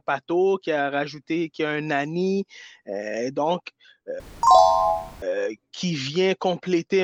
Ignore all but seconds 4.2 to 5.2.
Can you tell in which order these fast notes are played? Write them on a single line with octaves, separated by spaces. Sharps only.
A#5 C6 F#5 E5 G#5